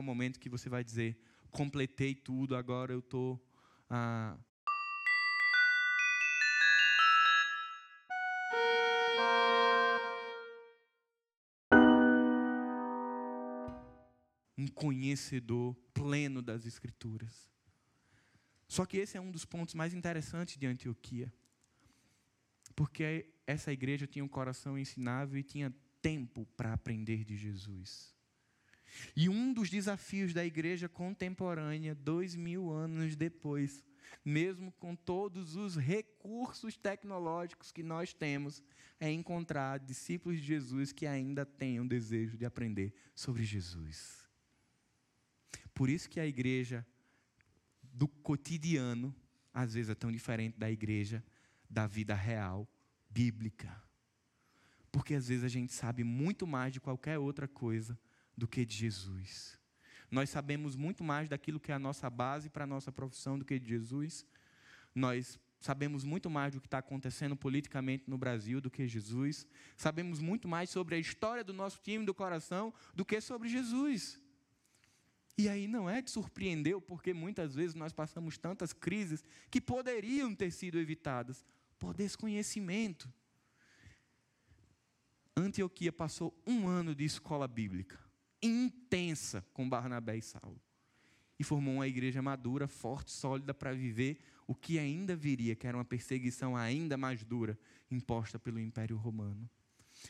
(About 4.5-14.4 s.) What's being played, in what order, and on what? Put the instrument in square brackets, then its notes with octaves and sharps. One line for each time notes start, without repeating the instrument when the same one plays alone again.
[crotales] D6
B6
B6
F#6
D#7
E7
A6
G#6
F7
E6
G#6
[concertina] F#5
[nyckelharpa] A#4
[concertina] A#3 C5
[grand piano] B3 D#4 G4 F#6 F#7